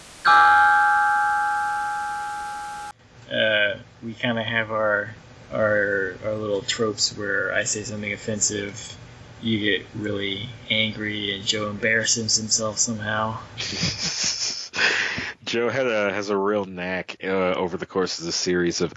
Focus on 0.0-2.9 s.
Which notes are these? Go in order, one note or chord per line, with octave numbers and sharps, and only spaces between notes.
G#5 D6 E6 F6 G6 G#6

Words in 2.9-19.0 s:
Uh, we kind of have our our our little tropes where I say something offensive, you get really angry, and Joe embarrasses himself somehow. Joe had a has a real knack uh, over the course of the series of